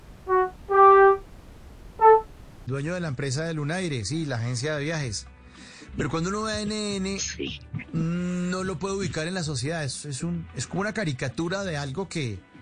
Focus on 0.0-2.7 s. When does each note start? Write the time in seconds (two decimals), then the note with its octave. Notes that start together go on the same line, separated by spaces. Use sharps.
0.29 F#4
0.71 G4
2.00 A4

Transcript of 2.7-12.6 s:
dueño de la empresa de Lunaire, sí, la agencia de viajes. Pero cuando uno ve a NN, no lo puede ubicar en la sociedad. Es, es, un, es como una caricatura de algo que,